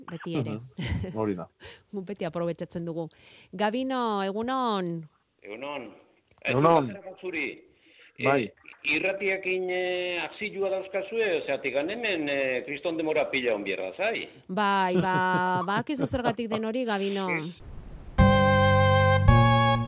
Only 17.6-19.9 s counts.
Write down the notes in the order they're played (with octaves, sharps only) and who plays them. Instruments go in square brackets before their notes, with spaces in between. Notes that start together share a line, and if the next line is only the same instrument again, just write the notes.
[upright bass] G2 D3 [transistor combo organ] C5 G5
[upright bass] A#2 [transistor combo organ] C#5 G#5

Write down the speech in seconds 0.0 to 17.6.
Beti ere. hori da. Beti aprobetsatzen dugu. Gabino, egunon. Egunon. Egunon. Zuri. Bai. E, irratiakin e, akzilua dauzkazue, ozeatik hemen e, kriston demora pila onbierda, zai? Bai, ba, ba, akizu zergatik den hori, Gabino.